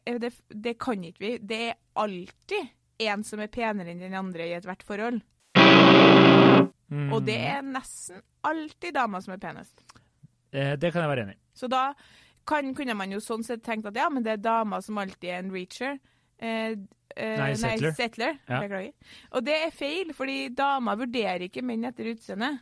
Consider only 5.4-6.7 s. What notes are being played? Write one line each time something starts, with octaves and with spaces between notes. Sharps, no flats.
C3 F#3 G3 C#4 E4 G4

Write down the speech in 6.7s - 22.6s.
Mm. Og det er nesten alltid dama som er penest. Eh, det kan jeg være enig i. Så da kan, kunne man jo sånn sett tenkt at ja, men det er dama som alltid er en reacher. Eh, eh, Nei, settler. Ja. Beklager. Og det er feil, fordi damer vurderer ikke menn etter utseende.